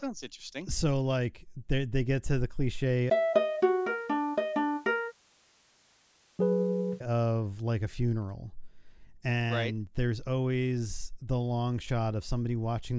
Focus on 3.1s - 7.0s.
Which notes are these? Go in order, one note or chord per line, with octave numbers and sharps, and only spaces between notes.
E5
D#5
F#4
A#4
D4
D#5
D4
A#4
F#3 G#4 B4